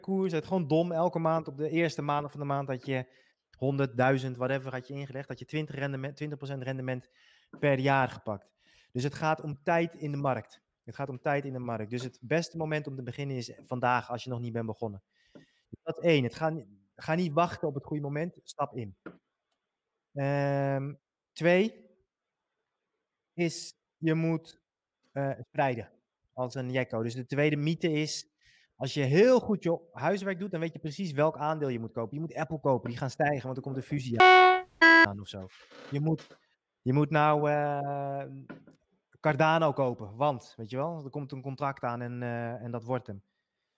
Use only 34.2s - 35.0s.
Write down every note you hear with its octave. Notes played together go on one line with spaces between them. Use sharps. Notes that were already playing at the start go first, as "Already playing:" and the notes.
Already playing: F#4
E4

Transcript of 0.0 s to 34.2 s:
koers, het gewoon dom. Elke maand op de eerste maand van de maand had je 100.000, whatever had je ingelegd, had je 20, rendement, 20% rendement per jaar gepakt. Dus het gaat om tijd in de markt. Het gaat om tijd in de markt. Dus het beste moment om te beginnen is vandaag, als je nog niet bent begonnen. Dat is één. Het ga, ga niet wachten op het goede moment. Stap in. Ehm, twee is, je moet uh, spreiden als een jekko. Dus de tweede mythe is, als je heel goed je huiswerk doet, dan weet je precies welk aandeel je moet kopen. Je moet Apple kopen, die gaan stijgen, want er komt een fusie